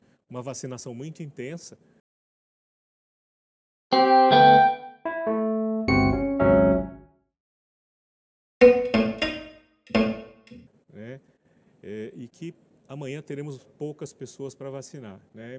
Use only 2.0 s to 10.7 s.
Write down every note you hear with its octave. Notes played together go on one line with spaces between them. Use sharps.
C4 G4
D2 A3 B3 G5
E4
A3
G1 C#2 C3 C4 F#4 C#7
C#4
G#1 C#2 F#3 C#4 E5
B3
A2
D#4
A2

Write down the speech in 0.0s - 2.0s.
uma vacinação muito intensa,